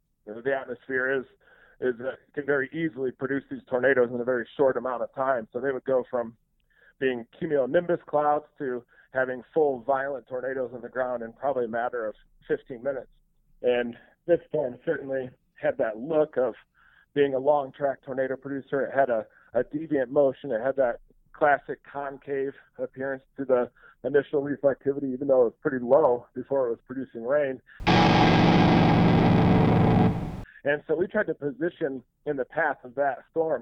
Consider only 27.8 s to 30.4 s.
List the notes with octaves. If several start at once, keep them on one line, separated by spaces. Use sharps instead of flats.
F#2 A#2 D3 E3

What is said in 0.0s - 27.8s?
you know, the atmosphere is is uh, can very easily produce these tornadoes in a very short amount of time. So they would go from being cumulonimbus clouds to having full violent tornadoes on the ground in probably a matter of 15 minutes. And this storm certainly had that look of being a long track tornado producer. It had a, a deviant motion. It had that classic concave appearance to the initial reflectivity, even though it was pretty low before it was producing rain.